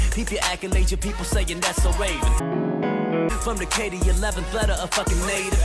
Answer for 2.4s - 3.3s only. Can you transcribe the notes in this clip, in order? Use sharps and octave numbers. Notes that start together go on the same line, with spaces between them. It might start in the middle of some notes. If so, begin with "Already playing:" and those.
Already playing: C#3 E3
D#2 F#3
G#3 B3
E3